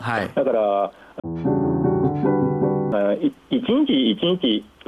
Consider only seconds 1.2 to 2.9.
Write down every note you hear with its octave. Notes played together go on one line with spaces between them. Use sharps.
E2
C#3 G3 D4 F#4
E2
C#3 G3 D4 F#4
D3
G3 D4 F#4 B4
D3
G3 D4 F#4 B4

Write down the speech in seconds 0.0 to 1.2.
はい、だから、